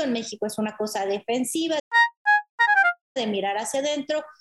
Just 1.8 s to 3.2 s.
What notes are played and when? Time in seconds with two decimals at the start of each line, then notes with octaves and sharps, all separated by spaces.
1.94 A#5
2.27 G#5
2.60 A#5
2.68 G#5
2.76 G5
2.84 F5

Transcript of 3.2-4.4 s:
de mirar hacia adentro.